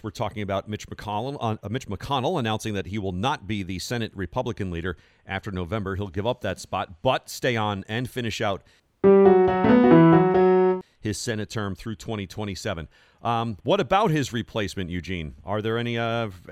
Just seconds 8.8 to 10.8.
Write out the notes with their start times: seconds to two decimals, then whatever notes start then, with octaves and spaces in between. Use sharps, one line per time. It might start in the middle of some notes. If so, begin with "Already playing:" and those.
9.04 G3 G4
9.25 F#3 F#4
9.48 F#3 F#4
9.64 A3
9.69 B3
9.84 F#4
9.91 E3 E4
10.12 F#3 F#4
10.34 F#3 F#4